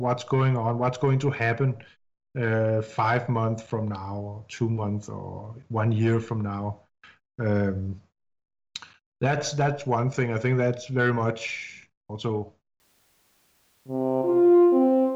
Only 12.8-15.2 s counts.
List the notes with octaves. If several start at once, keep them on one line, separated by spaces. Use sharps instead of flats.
C3
F4
C4